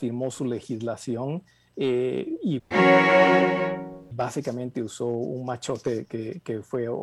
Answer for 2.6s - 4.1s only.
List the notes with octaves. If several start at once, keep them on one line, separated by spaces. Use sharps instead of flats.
E3 F#3 C#4 F#4 A#4 C#5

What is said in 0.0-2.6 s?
firmó su legislación eh, y